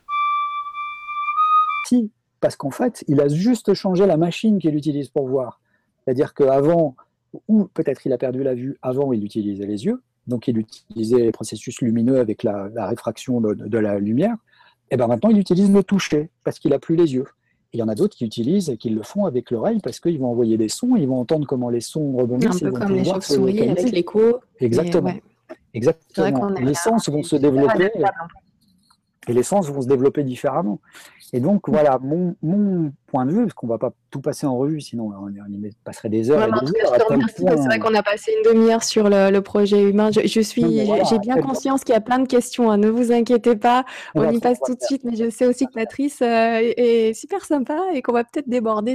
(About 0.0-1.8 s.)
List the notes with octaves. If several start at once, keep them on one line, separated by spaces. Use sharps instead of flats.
D6
D6
D#6
D6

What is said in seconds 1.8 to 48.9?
Si, parce qu'en fait, il a juste changé la machine qu'il utilise pour voir. C'est-à-dire qu'avant, ou peut-être il a perdu la vue, avant il utilisait les yeux, donc il utilisait les processus lumineux avec la, réfraction de, la lumière et eh ben maintenant il utilise le toucher parce qu'il a plus les yeux. il y en a d'autres qui utilisent et qui le font avec l'oreille parce qu'ils vont envoyer des sons, ils vont entendre comment les sons rebondissent. Un peu comme les chauves-souris avec l'écho. Exactement. Exactement. Les sens vont se développer et les sens vont se développer différemment. Et donc voilà, mon, mon, point de vue, parce qu'on ne va pas tout passer en revue, sinon on, y passerait des heures. c'est vrai qu'on a passé une demi-heure sur le, projet humain. Je, suis, j'ai bien conscience qu'il y a plein de questions. Hein. Ne vous inquiétez pas, on y passe tout de suite. Mais je sais aussi que Patrice euh, est super sympa et qu'on va peut-être déborder